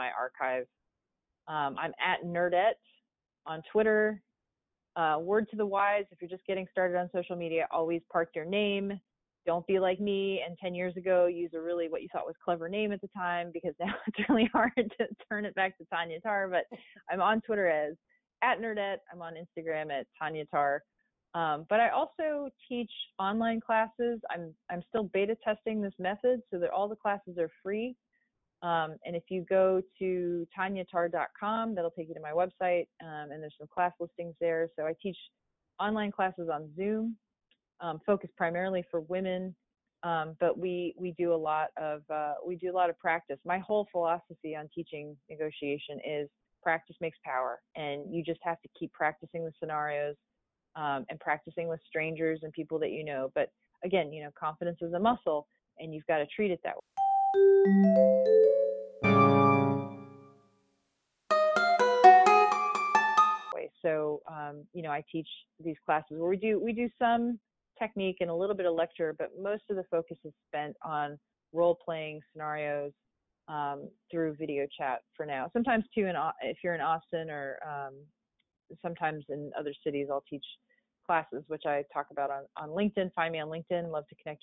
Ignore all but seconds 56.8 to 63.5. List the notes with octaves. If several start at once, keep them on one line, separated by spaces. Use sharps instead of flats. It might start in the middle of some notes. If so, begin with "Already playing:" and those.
G5
G4
G3
E5
C5
A4
C#5
A2 C#3 G3 G#3 D6
D#5
F5
B4
F#4
G#4
D6
D6
A5
D#6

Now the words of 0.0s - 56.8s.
my archive. Um, I'm at Nerdette on Twitter. Uh, word to the wise, if you're just getting started on social media, always park your name. Don't be like me and 10 years ago use a really what you thought was clever name at the time because now it's really hard to turn it back to Tanya Tarr. But I'm on Twitter as at Nerdette. I'm on Instagram at Tanya Tarr. Um, but I also teach online classes. I'm I'm still beta testing this method so that all the classes are free. Um, and if you go to tanyatarr.com, that'll take you to my website, um, and there's some class listings there. So I teach online classes on Zoom, um, focused primarily for women, um, but we we do a lot of uh, we do a lot of practice. My whole philosophy on teaching negotiation is practice makes power, and you just have to keep practicing the scenarios um, and practicing with strangers and people that you know. But again, you know, confidence is a muscle, and you've got to treat it that